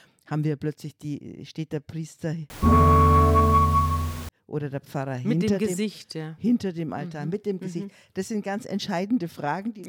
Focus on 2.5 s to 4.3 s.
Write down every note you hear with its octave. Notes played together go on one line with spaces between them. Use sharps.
E2 D3 A3 B3 C#6